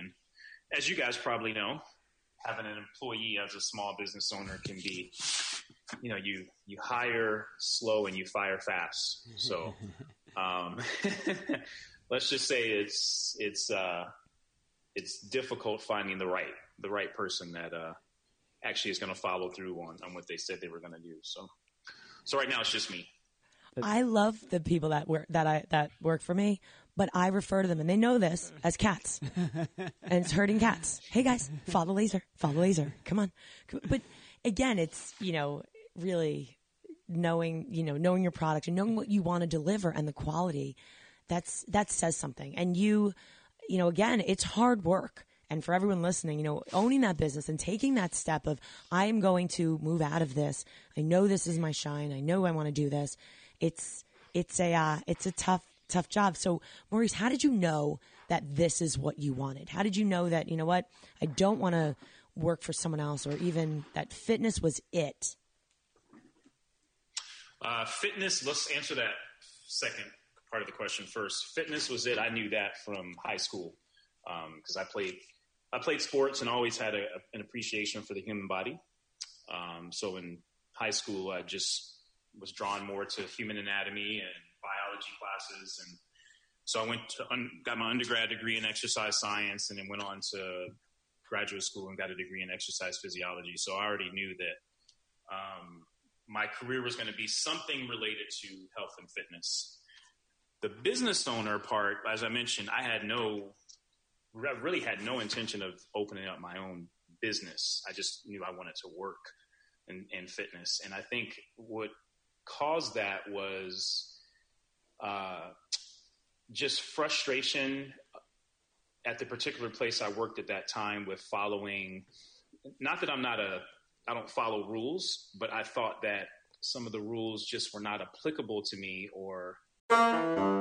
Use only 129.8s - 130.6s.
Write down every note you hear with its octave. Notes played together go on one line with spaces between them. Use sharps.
A#3
E3
G2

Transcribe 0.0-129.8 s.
And as you guys probably know, having an employee as a small business owner can be, you know, you you hire slow and you fire fast. So um, let's just say it's it's. Uh, it's difficult finding the right the right person that uh, actually is going to follow through on, on what they said they were going to do. So, so right now it's just me. I love the people that work, that I, that work for me, but I refer to them and they know this as cats and it's hurting cats. Hey guys, follow the laser, follow the laser. Come on. But again, it's, you know, really knowing, you know, knowing your product and knowing what you want to deliver and the quality. That's, that says something. And you, you know, again, it's hard work. And for everyone listening, you know, owning that business and taking that step of, I am going to move out of this. I know this is my shine. I know I want to do this. It's, it's a, uh, it's a tough, tough job. So Maurice, how did you know that this is what you wanted? How did you know that, you know what? I don't want to work for someone else or even that fitness was it? Uh, fitness. Let's answer that second part of the question first. Fitness was it. I knew that from high school because I played I played sports and always had a, an appreciation for the human body. Um, so in high school, I just was drawn more to human anatomy and biology classes, and so I went to un- got my undergrad degree in exercise science, and then went on to graduate school and got a degree in exercise physiology. So I already knew that um, my career was going to be something related to health and fitness. The business owner part, as I mentioned, I had no, I really had no intention of opening up my own business. I just knew I wanted to work in, in fitness. And I think what caused that was uh, just frustration at the particular place I worked at that time with following. Not that I'm not a, I don't follow rules, but I thought that some of the rules just were not applicable to me, or